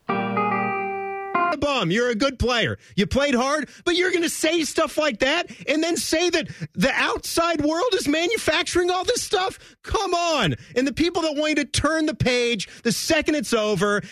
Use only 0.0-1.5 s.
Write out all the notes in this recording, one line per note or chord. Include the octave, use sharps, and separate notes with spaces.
A#2 G3 A#3 G4
G#4
G4
F4